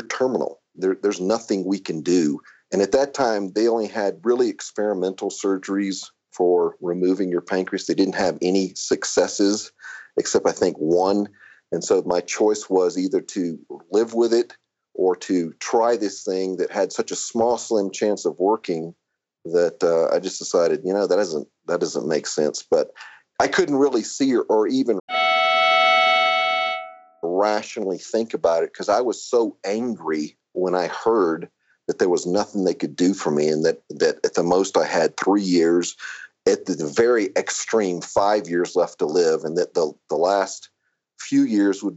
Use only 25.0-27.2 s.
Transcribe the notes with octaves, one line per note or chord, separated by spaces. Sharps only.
E5 F#5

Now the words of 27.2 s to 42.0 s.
rationally think about it because I was so angry when I heard that there was nothing they could do for me, and that that at the most I had three years, at the very extreme five years left to live, and that the the last few years would